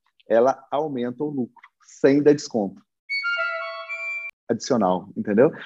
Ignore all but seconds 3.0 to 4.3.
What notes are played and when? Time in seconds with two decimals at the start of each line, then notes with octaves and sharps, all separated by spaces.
3.10 C#7
3.23 F6
3.38 E5
3.60 C#6
3.88 D7